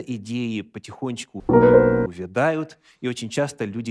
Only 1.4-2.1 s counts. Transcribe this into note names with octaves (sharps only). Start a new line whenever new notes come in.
B1 B2 F#3 A#3 A#4
B4
A#4 C5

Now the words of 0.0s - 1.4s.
идеи потихонечку